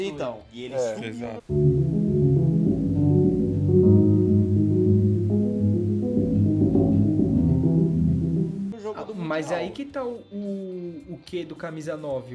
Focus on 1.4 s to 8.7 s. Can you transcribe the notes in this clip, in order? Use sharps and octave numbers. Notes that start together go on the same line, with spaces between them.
D2
C#3
E3
G#3
D2
C#3
E3
G#3
A1
G2
D3
F#3
A1
G2
D3
F#3
G#2
D#3
F#3
G#2
G#2
D#3
F#3
G#2
G#2
F3
G#3
B3
G#2
F3
G#3
B3
A1
G#2
D#3
A1
A1
G#2
D#3
A1
E2
C3
E3
G3
E2
C3
E3
G3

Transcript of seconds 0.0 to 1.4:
Então, e ele É. sumiu Exato.